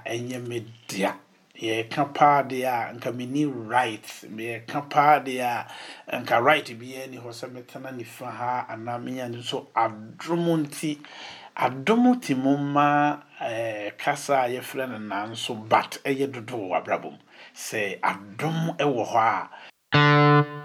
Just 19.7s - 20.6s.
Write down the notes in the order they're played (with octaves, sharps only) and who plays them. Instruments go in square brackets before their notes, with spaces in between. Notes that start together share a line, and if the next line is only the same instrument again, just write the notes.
[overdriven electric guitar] D3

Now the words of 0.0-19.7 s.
ɛnyɛ me dea yɛka paa deɛ a right. Yɛka paa deɛ a ni hɔ sɛ metena nifa ha anaa adom ti mu ma eh, kasa a yɛfrɛ no nanso but ɛyɛ dodo wɔ abrabɔ mu. Sɛ adom wɔ hɔ a